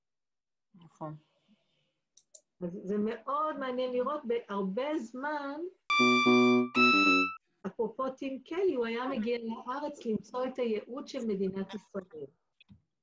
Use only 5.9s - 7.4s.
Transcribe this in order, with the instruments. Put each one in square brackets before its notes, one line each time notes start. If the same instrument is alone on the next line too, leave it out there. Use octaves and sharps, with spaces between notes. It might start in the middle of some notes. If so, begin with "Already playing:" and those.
Already playing: [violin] D6
[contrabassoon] B2
B2
[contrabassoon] B2 [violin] E6
[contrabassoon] G2
G2
F#2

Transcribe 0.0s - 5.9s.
נכון. אז זה מאוד מעניין לראות, בהרבה זמן,